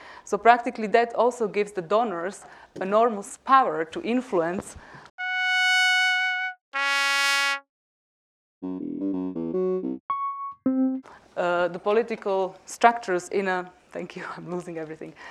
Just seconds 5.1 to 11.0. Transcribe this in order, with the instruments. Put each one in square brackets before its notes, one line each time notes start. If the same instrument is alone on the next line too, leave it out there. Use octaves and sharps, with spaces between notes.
[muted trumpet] F#5
C#4
[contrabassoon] F#2
E1
G2
F#2
E2
F#3
C2
[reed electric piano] C#6
C4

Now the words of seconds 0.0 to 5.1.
So, practically, that also gives the donors enormous power to influence